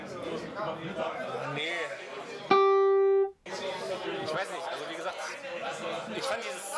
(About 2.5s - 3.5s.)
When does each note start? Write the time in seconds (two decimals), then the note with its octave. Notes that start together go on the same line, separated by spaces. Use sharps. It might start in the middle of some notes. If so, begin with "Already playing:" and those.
2.51 G4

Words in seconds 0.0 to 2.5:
Nee.